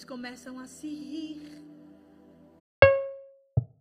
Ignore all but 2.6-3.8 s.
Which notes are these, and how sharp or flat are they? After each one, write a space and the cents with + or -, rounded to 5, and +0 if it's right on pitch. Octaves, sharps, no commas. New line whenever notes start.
C#5 -25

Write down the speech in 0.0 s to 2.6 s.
começam a se rir.